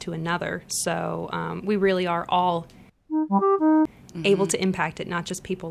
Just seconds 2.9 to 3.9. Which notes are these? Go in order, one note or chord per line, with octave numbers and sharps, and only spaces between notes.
D#4
G3
G4
D#4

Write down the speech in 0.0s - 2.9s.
to another. So um, we really are all